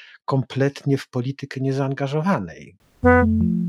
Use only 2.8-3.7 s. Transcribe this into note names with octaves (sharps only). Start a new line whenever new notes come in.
F2 B3
A3
F3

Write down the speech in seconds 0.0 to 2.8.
kompletnie w politykę niezaangażowanej.